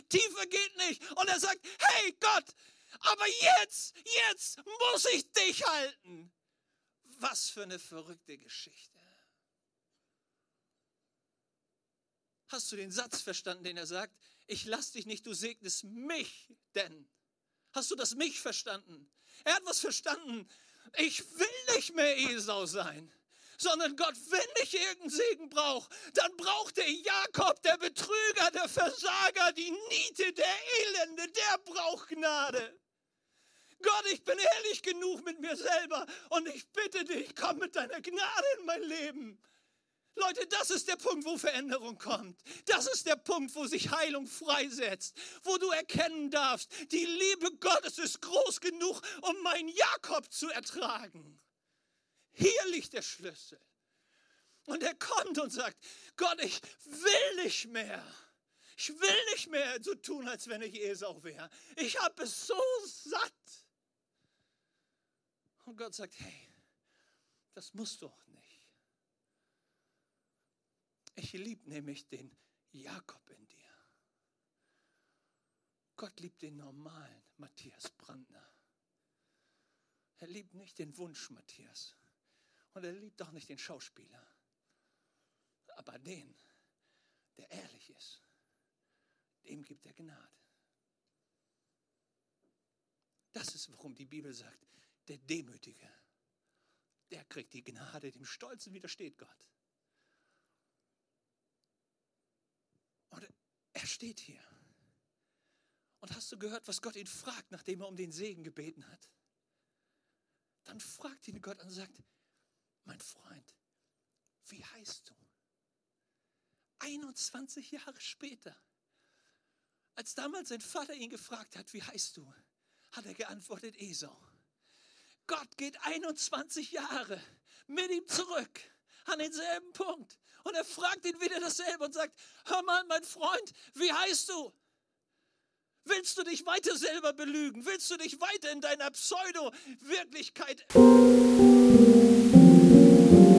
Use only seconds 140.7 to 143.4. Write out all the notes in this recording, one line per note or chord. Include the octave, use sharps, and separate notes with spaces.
B3 G4 G#4 A#4 C5
B3 G4
G#3 A#3
D#3 F3 F#3 A3 C4
A#3 C#4
F#3 G3 F4 A4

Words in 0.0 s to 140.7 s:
Tiefer geht nicht. Und er sagt, hey Gott, aber jetzt, jetzt muss ich dich halten. Was für eine verrückte Geschichte. Hast du den Satz verstanden, den er sagt? Ich lass dich nicht, du segnest mich denn. Hast du das mich verstanden? Er hat was verstanden. Ich will nicht mehr Esau sein, sondern Gott, wenn ich irgendeinen Segen brauche, dann braucht der Jakob, der Betrüger, der Versager, die Niete, der Elende, der braucht Gnade. Gott, ich bin ehrlich genug mit mir selber und ich bitte dich, komm mit deiner Gnade in mein Leben. Leute, das ist der Punkt, wo Veränderung kommt. Das ist der Punkt, wo sich Heilung freisetzt, wo du erkennen darfst, die Liebe Gottes ist groß genug, um meinen Jakob zu ertragen. Hier liegt der Schlüssel. Und er kommt und sagt, Gott, ich will nicht mehr. Ich will nicht mehr so tun, als wenn ich Esau wäre. Ich habe es so satt. Und Gott sagt, hey, das musst du auch nicht. Ich liebe nämlich den Jakob in dir. Gott liebt den normalen Matthias Brandner. Er liebt nicht den Wunsch Matthias. Und er liebt auch nicht den Schauspieler. Aber den, der ehrlich ist, dem gibt er Gnade. Das ist, warum die Bibel sagt, der Demütige, der kriegt die Gnade, dem Stolzen widersteht Gott. Und er steht hier. Und hast du gehört, was Gott ihn fragt, nachdem er um den Segen gebeten hat? Dann fragt ihn Gott und sagt, mein Freund, wie heißt du? 21 Jahre später, als damals sein Vater ihn gefragt hat, wie heißt du, hat er geantwortet, Esau. Gott geht 21 Jahre mit ihm zurück an denselben Punkt. Und er fragt ihn wieder dasselbe und sagt, hör mal, mein Freund, wie heißt du? Willst du dich weiter selber belügen? Willst du dich weiter in deiner Pseudo-Wirklichkeit